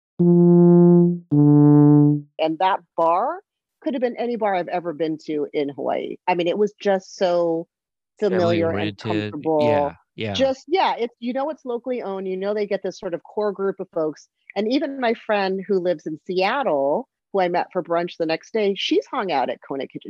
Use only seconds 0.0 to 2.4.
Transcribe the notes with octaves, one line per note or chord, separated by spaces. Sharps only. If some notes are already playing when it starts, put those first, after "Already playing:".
F3
D3